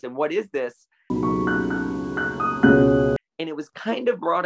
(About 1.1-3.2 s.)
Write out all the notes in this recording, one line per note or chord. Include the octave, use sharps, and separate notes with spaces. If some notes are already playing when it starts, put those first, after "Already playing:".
Already playing: C#2 B2 F#3 D#4 B5
C#6
F#6
F#6
F#6
D#6
C#2 B2 G#3 C#4 F#6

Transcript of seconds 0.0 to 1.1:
saying, What is this?